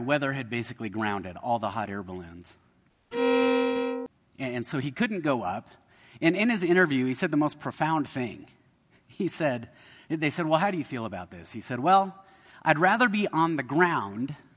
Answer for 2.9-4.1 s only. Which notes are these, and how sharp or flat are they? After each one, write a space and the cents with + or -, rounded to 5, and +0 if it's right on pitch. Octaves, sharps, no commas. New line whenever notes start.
C4 -10 A#4 +35